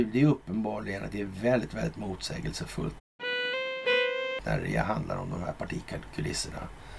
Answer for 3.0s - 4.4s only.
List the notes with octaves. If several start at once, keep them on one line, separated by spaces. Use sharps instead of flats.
B4
C5
B4 C5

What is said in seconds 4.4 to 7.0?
när det handlar om de här partikulisserna.